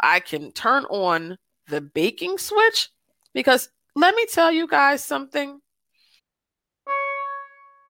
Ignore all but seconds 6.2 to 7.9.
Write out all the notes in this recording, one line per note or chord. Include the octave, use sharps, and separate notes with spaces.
C#5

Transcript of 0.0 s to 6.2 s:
I can turn on the baking switch because let me tell you guys something.